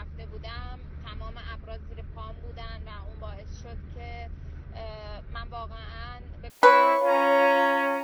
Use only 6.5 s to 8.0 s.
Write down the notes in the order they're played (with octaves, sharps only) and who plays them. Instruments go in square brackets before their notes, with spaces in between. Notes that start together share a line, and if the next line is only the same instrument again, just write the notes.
[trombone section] C4 E4 [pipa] B4 [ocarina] C#5 [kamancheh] C#6
[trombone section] C#4 [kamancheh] F4 A#5